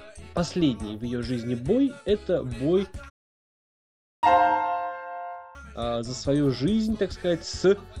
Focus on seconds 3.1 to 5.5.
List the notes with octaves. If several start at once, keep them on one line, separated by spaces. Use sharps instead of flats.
C5 F5 A5 A#5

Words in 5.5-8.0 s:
э, за свою жизнь, так сказать, с